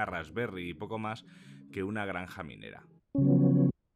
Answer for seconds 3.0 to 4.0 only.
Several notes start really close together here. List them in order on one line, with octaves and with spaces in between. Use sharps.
C#4 C#3 F#3 B3 F3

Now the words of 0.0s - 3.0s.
Raspberry y poco más que una granja minera.